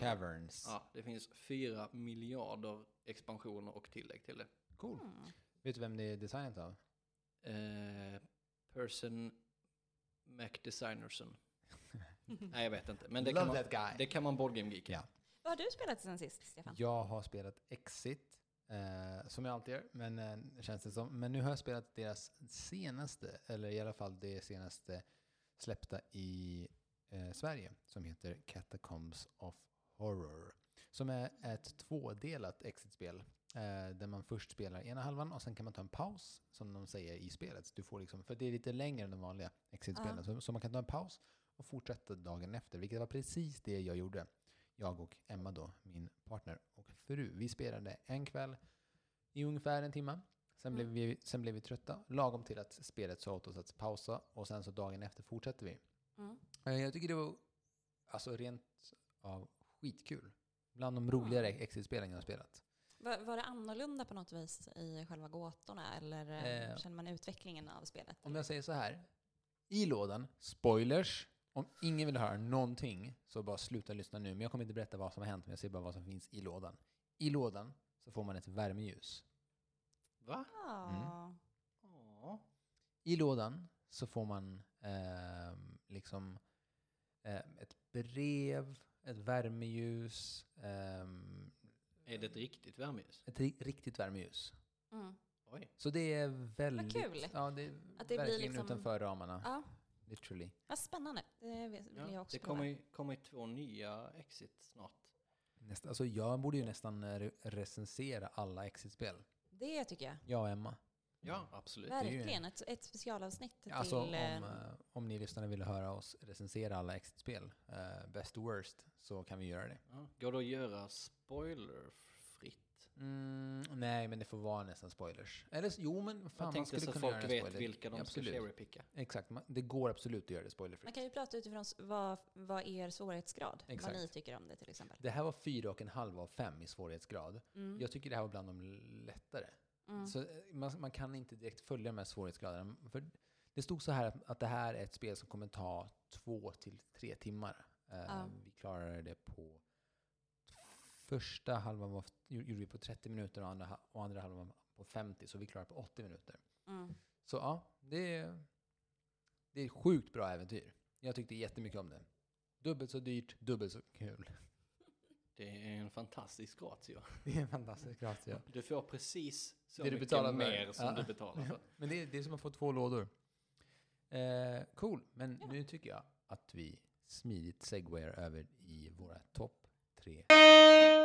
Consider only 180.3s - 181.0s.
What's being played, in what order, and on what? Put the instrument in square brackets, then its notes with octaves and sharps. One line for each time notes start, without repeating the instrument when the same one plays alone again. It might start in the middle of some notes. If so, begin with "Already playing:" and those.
Already playing: [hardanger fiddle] D#4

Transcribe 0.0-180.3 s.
caverns. Ja, det finns fyra miljarder expansioner och tillägg till det. Cool. Mm. Vet du vem det är designat av? Eh, person McDesignerson. Nej, jag vet inte. Men det Love kan man, that guy. det kan man boardgame geek. Ja. Vad har du spelat sen sist, Stefan? Jag har spelat Exit, eh, som jag alltid gör, men eh, känns det som. Men nu har jag spelat deras senaste, eller i alla fall det senaste släppta i eh, Sverige som heter Catacombs of Horror. Som är ett tvådelat exitspel. Eh, där man först spelar ena halvan och sen kan man ta en paus, som de säger i spelet. Du får liksom, för det är lite längre än de vanliga exitspelen. Ja. Så, så man kan ta en paus och fortsätta dagen efter, vilket var precis det jag gjorde. Jag och Emma då, min partner och fru. Vi spelade en kväll i ungefär en timme. Sen, blev, vi, sen blev vi trötta, lagom till att spelet sa åt oss att pausa och sen så dagen efter fortsätter vi. Mm. Eh, Jag tycker det var alltså rent av skitkul. Bland de roligare exitspelen jag har spelat. Var, var det annorlunda på något vis i själva gåtorna eller eh, Eh. känner man utvecklingen av spelet? Om jag säger så här. I lådan, spoilers. Om ingen vill höra någonting så bara sluta lyssna nu. Men jag kommer inte berätta vad som har hänt, men jag säger bara vad som finns i lådan. I lådan så får man ett värmeljus. Va? Ja. Ja. I lådan så får man ehm, liksom eh, ett brev, ett värmeljus, ehm, Är det ett riktigt värmeljus? ett ri- riktigt värmeljus. Mm. Oj. Så det är väldigt... kul. Ja, det är Att det blir verkligen liksom- utanför ramarna. ja, Literally. vad spännande. Det vill jag Ja, också det kommer ju, kommer ju två nya exit snart. Nästa, alltså jag borde ju nästan eh, re- recensera alla exit-spel. Det tycker jag. Jag och Emma. Ja, absolut. Verkligen. Ett, ett specialavsnitt till... Alltså om, eh, eh, om ni lyssnare vill höra oss recensera alla exit-spel, eh, best och worst, så kan vi göra det. Ja. Går det att göra Mm, nej, men det får vara nästan spoilers. Eller jo, men fan, Jag man tänkte skulle så kunna folk vet spoiler. vilka de ska Absolut. cherrypicka. Exakt, man, det går absolut att göra det man spoilerfritt. kan ju prata utifrån vad, vad er svårighetsgrad, Exakt. vad ni tycker om det till exempel. Det här var fyra och en halv av fem i svårighetsgrad. Mm. Jag tycker det här var bland de lättare. Mm. Så eh, man, man kan inte direkt följa de här svårighetsgraderna. För det stod så här att, att det här är ett spel som kommer ta två till tre timmar. Ja. Vi klarade det på första halvan var, gjorde vi på 30 minuter och andra, och andra halvan på 50, så vi klarade på 80 minuter. Mm. Så ja, det är, det är ett sjukt bra äventyr. Jag tyckte jättemycket om det. Dubbelt så dyrt, dubbelt så kul. Det är en fantastisk ratio. Det är en fantastisk gratia. Du får precis så Det du mycket mer som Ja. du betalar för. Men det är, det är som att få två lådor. Eh, cool, men nu tycker jag att vi smidigt segwayar över i våra topp tre